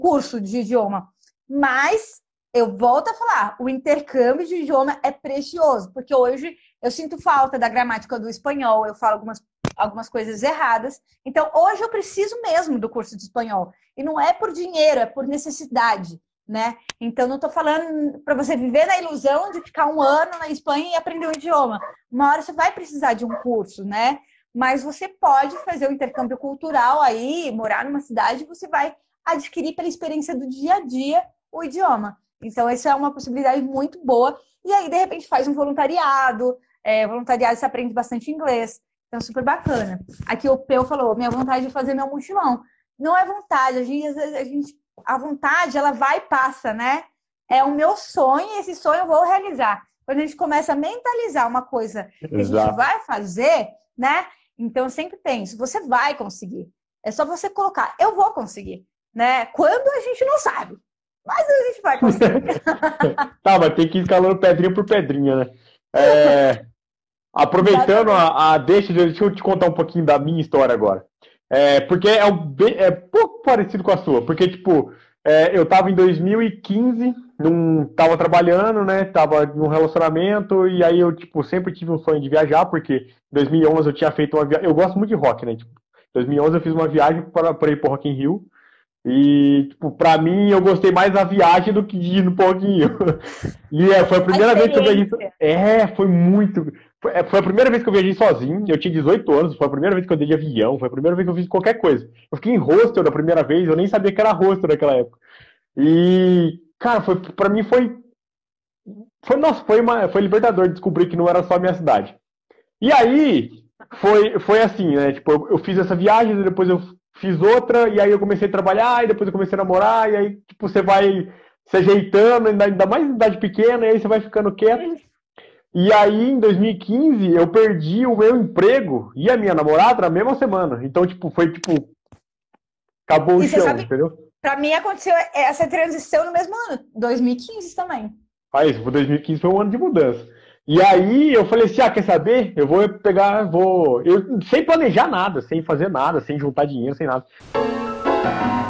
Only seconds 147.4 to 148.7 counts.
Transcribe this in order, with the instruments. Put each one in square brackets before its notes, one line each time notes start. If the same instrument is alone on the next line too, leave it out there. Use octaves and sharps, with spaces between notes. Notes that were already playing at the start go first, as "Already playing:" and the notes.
[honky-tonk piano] A#3 C4 A4 C#5
E6
C#4 E4 F#4 A4 C5 C#5
B1 F#5
G#2 B2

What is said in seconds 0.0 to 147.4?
curso de idioma. Mas eu volto a falar, o intercâmbio de idioma é precioso, porque hoje eu sinto falta da gramática do espanhol, eu falo algumas, algumas coisas erradas. Então, hoje eu preciso mesmo do curso de espanhol. E não é por dinheiro, é por necessidade, né? Então, não estou falando para você viver na ilusão de ficar um ano na Espanha e aprender um idioma. Uma hora você vai precisar de um curso, né? Mas você pode fazer o um intercâmbio cultural aí, morar numa cidade, você vai adquirir pela experiência do dia a dia o idioma. Então, essa é uma possibilidade muito boa. E aí, de repente, faz um voluntariado. É, voluntariado você aprende bastante inglês. Então, super bacana. Aqui o Peu falou: minha vontade de fazer meu mochilão. Não é vontade, a gente, a gente, a vontade, ela vai e passa, né? É o meu sonho e esse sonho eu vou realizar. Quando a gente começa a mentalizar uma coisa que Exato. a gente vai fazer, né? Então, eu sempre penso: você vai conseguir. É só você colocar, eu vou conseguir, né? Quando a gente não sabe. Mas a gente vai conseguir. tá, mas tem que ir escalando pedrinha por pedrinha, né? É, aproveitando a, a deixa, deixa eu te contar um pouquinho da minha história agora. É, porque é, um, é pouco parecido com a sua. Porque, tipo, é, eu tava em 2015, num, tava trabalhando, né? Tava num relacionamento, e aí eu, tipo, sempre tive um sonho de viajar, porque em 2011 eu tinha feito uma viagem. Eu gosto muito de rock, né? Tipo, em 2011 eu fiz uma viagem para, para ir pro Rock in Rio. E, tipo, pra mim, eu gostei mais da viagem do que de ir no pouquinho. E é, foi a primeira a vez que eu viajei. É, foi muito. Foi, é, foi, a primeira vez que eu viajei sozinho. Eu tinha 18 anos, foi a primeira vez que eu andei de avião, foi a primeira vez que eu fiz qualquer coisa. Eu fiquei em hostel da primeira vez, eu nem sabia que era hostel naquela época. E, cara, foi, pra mim foi. Foi, nossa, foi, uma, foi libertador descobrir que não era só a minha cidade. E aí, foi, foi assim, né? Tipo, eu, eu fiz essa viagem, depois eu fiz outra, e aí eu comecei a trabalhar, e depois eu comecei a namorar, e aí, tipo, você vai se ajeitando, ainda mais em idade pequena, e aí você vai ficando quieto. E aí, em 2015, eu perdi o meu emprego e a minha namorada na mesma semana. Então, tipo, foi tipo. Acabou e o chão, sabe, entendeu? Pra mim aconteceu essa transição no mesmo ano, 2015 também. Ah, isso, 2015 foi um ano de mudança. E aí eu falei assim, ah, quer saber? Eu vou pegar, vou. Eu, sem planejar nada, sem fazer nada, sem juntar dinheiro, sem nada.